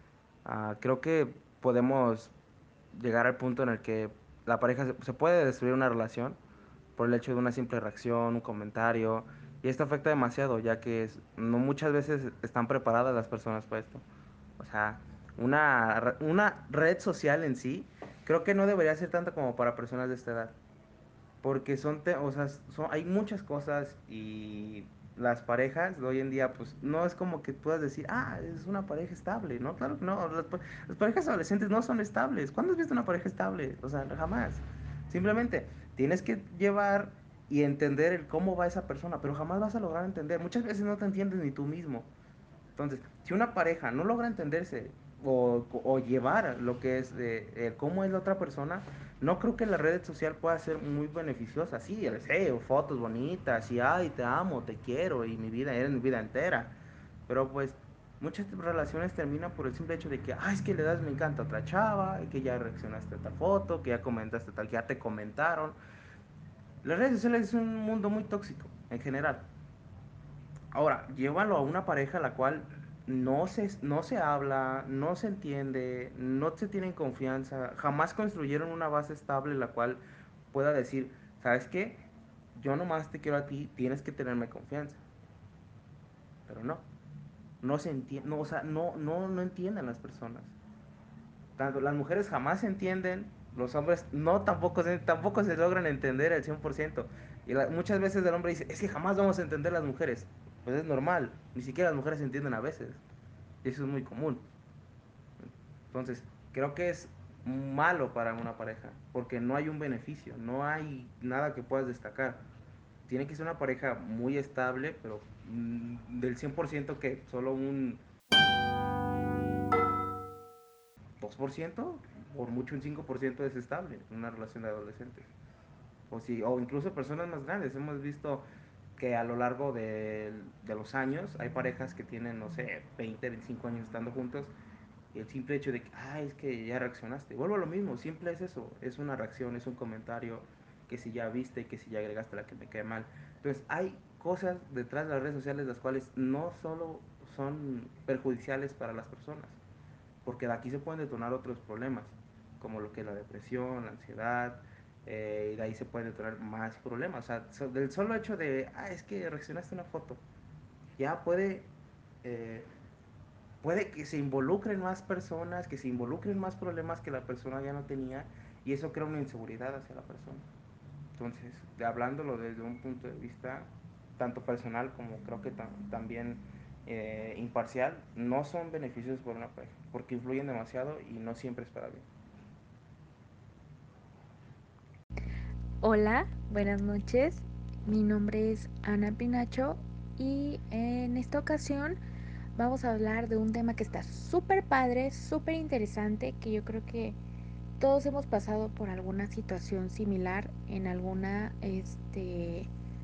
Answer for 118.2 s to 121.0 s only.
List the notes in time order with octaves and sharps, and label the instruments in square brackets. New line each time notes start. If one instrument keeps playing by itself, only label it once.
[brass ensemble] D2 G2 B3 [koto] G5
[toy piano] A#4 F#5 E6